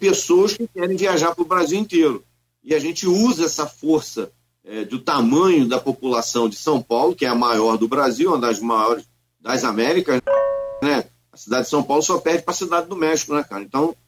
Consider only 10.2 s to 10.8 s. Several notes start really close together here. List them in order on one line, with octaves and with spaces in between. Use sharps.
C#5 B5 C#6 E5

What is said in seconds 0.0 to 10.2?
pessoas que querem viajar para o Brasil inteiro. E a gente usa essa força é, do tamanho da população de São Paulo, que é a maior do Brasil, uma das maiores das Américas,